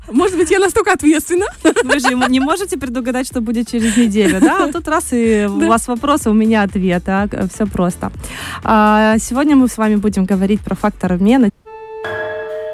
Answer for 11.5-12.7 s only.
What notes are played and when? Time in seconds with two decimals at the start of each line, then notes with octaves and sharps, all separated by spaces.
11.66 A4
12.05 D#5 G#6
12.48 D#5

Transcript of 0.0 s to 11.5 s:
Может быть, я настолько ответственна. Вы же не можете предугадать, что будет через неделю, да? А тут раз и у вас вопросы, у меня ответы. Все просто. А, Сегодня мы с вами будем говорить про фактор обмена.